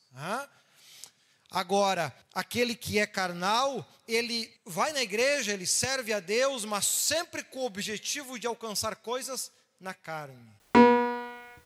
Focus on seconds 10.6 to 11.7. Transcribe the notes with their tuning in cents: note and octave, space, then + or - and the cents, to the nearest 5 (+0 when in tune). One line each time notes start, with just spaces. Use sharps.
B3 -35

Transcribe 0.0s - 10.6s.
Ah? Agora, aquele que é carnal, ele vai na igreja, ele serve a Deus, mas sempre com o objetivo de alcançar coisas na carne.